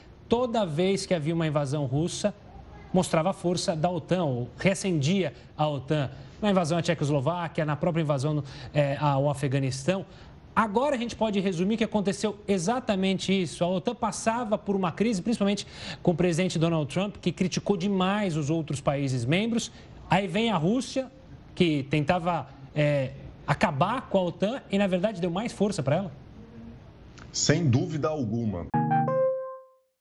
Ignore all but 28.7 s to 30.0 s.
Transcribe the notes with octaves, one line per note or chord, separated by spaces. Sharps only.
C3 D#3 A#3 G#5
G5
C5